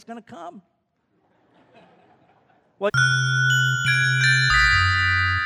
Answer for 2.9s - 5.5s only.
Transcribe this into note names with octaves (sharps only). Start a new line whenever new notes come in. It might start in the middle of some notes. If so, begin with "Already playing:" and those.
C3 F6 F#6
F#7
C3 G#6 D7 F#7
G6 A6
A#1 D#6 B6
F#2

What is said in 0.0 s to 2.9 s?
going to come. well,